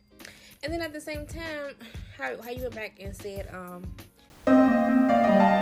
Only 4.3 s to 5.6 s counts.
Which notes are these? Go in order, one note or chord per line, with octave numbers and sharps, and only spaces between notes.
C4 C5 D#5
C4
A#3
C4
A#3 D5 F5
G3 D#5 G5
F5 A5